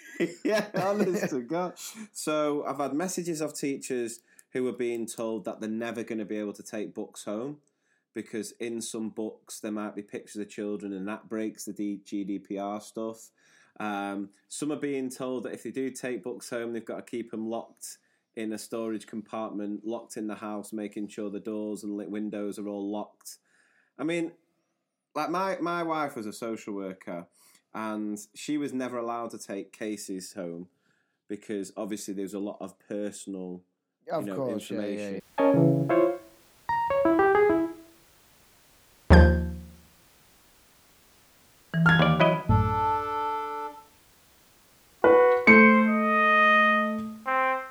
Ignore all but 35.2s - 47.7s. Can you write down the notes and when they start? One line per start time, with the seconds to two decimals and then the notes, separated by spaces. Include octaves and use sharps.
35.38 C#4 A#4 C#5 D#5 G#5 A5
35.54 C#3 E3
35.89 E4 F4 C5 C#5
36.69 A#5
36.90 C#5
37.05 E4
37.19 G4
37.35 G#4
37.50 E4
39.10 D#2 F3 G6
41.74 E3
41.86 F6 G#6
41.99 D#2 D5
42.20 F#3 E4 D#5
42.49 A1 F#2 A2 D4 A4
45.04 F#4 B4
45.47 A3 C5 C#7
45.88 D#5
47.27 C4